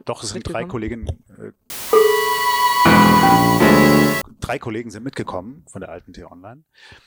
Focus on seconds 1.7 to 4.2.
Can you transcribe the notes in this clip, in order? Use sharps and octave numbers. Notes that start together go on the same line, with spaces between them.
G#4 A4 B5 C#6
E1 F2 G#2 E3
A#1 C#4
D2 F3 G#3 B3 C#5 E5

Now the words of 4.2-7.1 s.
drei Kollegen sind mitgekommen von der alten T-Online.